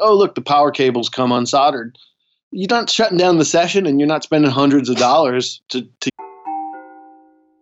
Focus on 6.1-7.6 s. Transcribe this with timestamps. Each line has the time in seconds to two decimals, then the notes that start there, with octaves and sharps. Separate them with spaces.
6.19 G4 A#4 F#5 A5
6.45 D#4 G5 A#5
6.73 F#4 C5